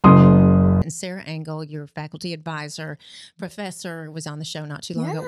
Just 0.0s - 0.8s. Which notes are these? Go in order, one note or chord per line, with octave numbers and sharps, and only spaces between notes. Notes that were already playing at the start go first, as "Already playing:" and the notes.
F#1 F#2 C#3 C6 D#6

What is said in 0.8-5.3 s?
And Sarah Engel, your faculty advisor, professor, was on the show not too long ago.